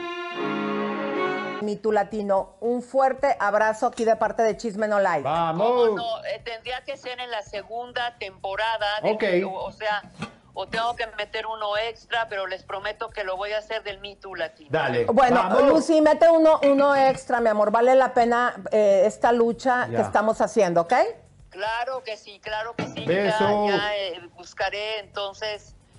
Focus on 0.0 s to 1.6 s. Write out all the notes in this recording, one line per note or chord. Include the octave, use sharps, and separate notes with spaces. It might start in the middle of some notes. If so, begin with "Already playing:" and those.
Already playing: F4
D#3 G#3 C#4
F#4